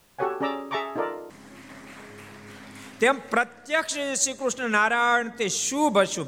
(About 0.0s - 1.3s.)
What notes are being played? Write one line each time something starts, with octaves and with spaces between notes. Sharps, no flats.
F#4 G4 A4 C#5 F#5 G#5
C#4 G#4 D5 A#5 D6 E6
G#4 E5 A5 A#5 C#6 D6
D#4 F4 A4 A#4 D5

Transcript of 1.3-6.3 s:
તેમ પ્રત્યક્ષ શ્રી કૃષ્ણ નારાયણ તે શુભ અશુભ.